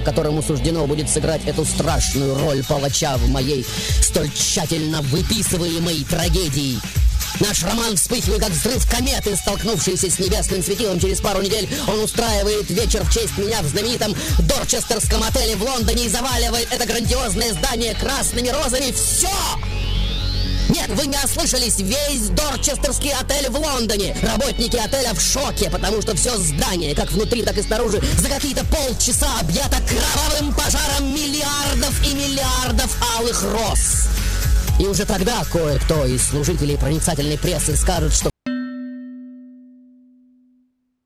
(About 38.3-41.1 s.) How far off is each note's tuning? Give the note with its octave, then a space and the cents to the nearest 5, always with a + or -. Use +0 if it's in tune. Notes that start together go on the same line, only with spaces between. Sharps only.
B3 +35 D5 +0